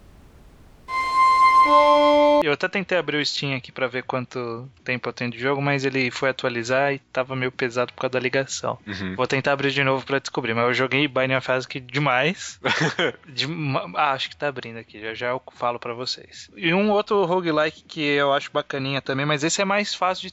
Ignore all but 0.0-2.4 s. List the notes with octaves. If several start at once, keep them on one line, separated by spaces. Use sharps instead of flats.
C6
D4